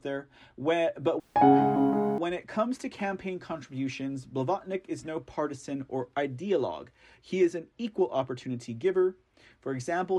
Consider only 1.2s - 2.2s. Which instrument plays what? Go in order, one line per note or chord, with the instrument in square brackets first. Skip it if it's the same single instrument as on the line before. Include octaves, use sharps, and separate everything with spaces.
[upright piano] G#5
C#3 F#5
G#3
C#3
G#3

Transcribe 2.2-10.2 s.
when it comes to campaign contributions, Blavatnik is no partisan or ideologue. He is an equal opportunity giver. For example,